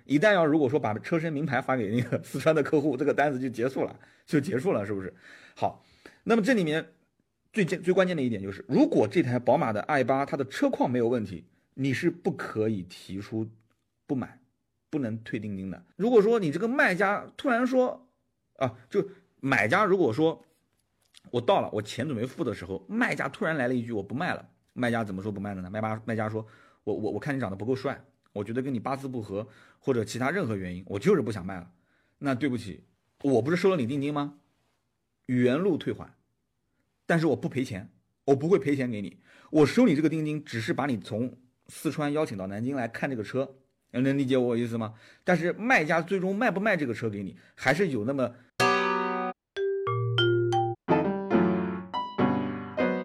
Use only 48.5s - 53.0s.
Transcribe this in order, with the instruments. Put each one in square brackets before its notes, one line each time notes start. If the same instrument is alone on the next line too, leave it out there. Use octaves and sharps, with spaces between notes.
[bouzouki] F#3 B3 G4
[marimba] G4
A#2
F4
G5
[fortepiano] F2 D#3 E4 A4 D#5 A5
G3
F#2 A2 E3 F#3 A3 F4
B5
G2 B2 D3 C#4
F#3 B3 C5 D#5